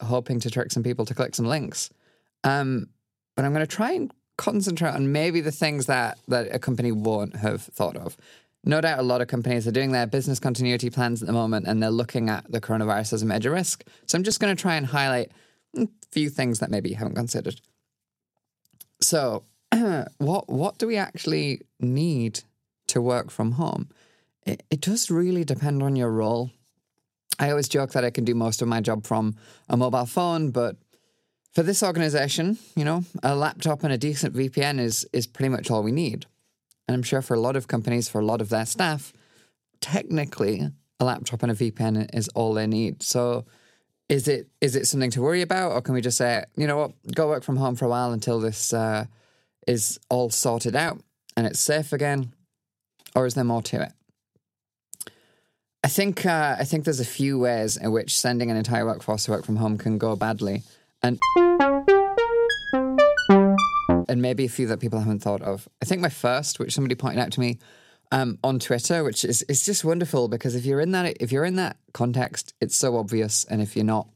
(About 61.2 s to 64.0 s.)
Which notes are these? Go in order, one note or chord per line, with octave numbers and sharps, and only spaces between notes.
C6
F4
C#4
G4
A#4
G#6
C4
D5
F#6
G3
D6
F2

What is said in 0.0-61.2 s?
hoping to trick some people to click some links. Um, but I'm going to try and concentrate on maybe the things that, that a company won't have thought of. No doubt a lot of companies are doing their business continuity plans at the moment and they're looking at the coronavirus as a major risk. So I'm just going to try and highlight a few things that maybe you haven't considered. So, what what do we actually need to work from home? it, it does really depend on your role. I always joke that I can do most of my job from a mobile phone, but for this organization, you know, a laptop and a decent VPN is is pretty much all we need. And I'm sure for a lot of companies, for a lot of their staff, technically a laptop and a VPN is all they need. So is it is it something to worry about, or can we just say, you know what, go work from home for a while until this uh, is all sorted out and it's safe again, or is there more to it? I think uh, I think there's a few ways in which sending an entire workforce to work from home can go badly, and